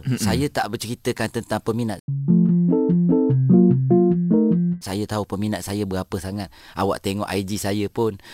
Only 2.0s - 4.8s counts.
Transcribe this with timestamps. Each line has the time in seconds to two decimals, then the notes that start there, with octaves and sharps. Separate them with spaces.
2.08 C#3
2.28 F3 A3
2.49 F3
2.69 C4 D#4 A4
2.89 F3
3.09 C4 D#4 A4
3.29 C3
3.50 F#3 A#3 F4
3.70 C3
3.90 F#3 A#3 F4
4.10 F3
4.31 A3 D#4 A#4
4.51 F3